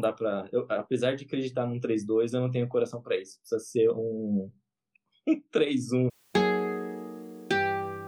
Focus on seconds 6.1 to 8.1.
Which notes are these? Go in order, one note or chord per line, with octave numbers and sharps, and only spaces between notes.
F#3 A#3 D#4 F#4 G#4 A4
G2 E3 G3 G4